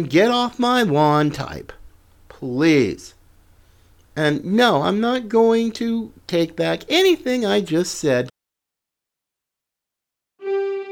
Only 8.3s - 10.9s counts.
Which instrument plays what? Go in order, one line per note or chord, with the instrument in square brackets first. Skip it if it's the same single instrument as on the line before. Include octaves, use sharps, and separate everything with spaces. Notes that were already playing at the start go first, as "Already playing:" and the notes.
[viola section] G4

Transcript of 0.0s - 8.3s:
get off my lawn type. Please. And no, I'm not going to take back anything I just said